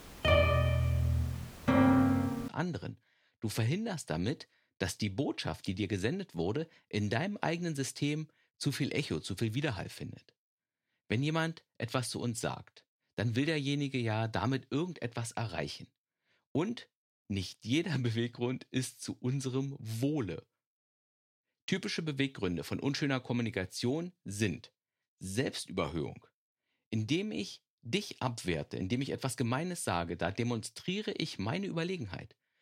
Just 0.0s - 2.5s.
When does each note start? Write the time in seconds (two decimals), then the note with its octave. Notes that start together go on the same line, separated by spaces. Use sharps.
0.25 E2 B2 A3 D5 D#5
1.68 G2 C#3 A#3 C4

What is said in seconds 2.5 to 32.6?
anderen. Du verhinderst damit, dass die Botschaft, die dir gesendet wurde, in deinem eigenen System zu viel Echo, zu viel Widerhall findet. Wenn jemand etwas zu uns sagt, dann will derjenige ja damit irgendetwas erreichen. Und nicht jeder Beweggrund ist zu unserem Wohle. Typische Beweggründe von unschöner Kommunikation sind Selbstüberhöhung. Indem ich dich abwerte, indem ich etwas Gemeines sage, da demonstriere ich meine Überlegenheit